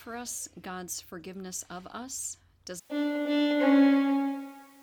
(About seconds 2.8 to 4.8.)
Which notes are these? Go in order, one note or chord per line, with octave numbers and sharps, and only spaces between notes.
D4
D4
C#4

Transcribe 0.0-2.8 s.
for us, God's forgiveness of us does